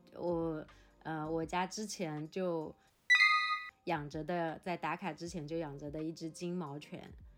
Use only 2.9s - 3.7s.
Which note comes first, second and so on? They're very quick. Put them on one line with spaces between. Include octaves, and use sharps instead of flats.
B6 D#6 C7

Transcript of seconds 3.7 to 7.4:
养着的，在打卡之前就养着的一只金毛犬。